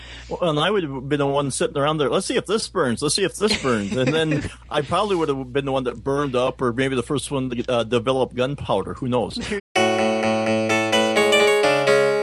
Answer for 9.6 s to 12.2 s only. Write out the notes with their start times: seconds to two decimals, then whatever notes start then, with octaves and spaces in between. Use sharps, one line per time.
9.76 A2 F#4
9.99 A2
10.23 A2
10.47 A2
10.70 A2 A4
10.93 A2 B4
11.16 G#3 C#5
11.32 D5
11.40 G#3
11.47 C#5
11.63 C#3 D4
11.87 G#3 C#4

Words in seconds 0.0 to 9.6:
Well, and I would have been the one sitting around there. Let's see if this burns. Let's see if this burns. And then I probably would have been the one that burned up, or maybe the first one to uh, develop gunpowder. Who knows? There